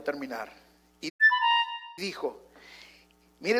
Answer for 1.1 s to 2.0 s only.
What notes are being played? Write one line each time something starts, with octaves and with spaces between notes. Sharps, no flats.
A6
B5
A#5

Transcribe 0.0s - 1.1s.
terminar. Y